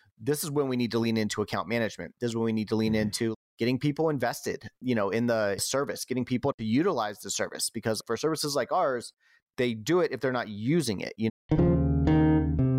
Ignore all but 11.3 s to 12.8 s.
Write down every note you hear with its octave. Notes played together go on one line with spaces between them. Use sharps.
D#3
D#2 C#3 F3
D#3
C3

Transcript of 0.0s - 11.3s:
this is when we need to lean into account management. This is when we need to lean mm-hmm. into getting people invested, you know, in the service, getting people to utilize the service because for services like ours, they do it if they're not using it, you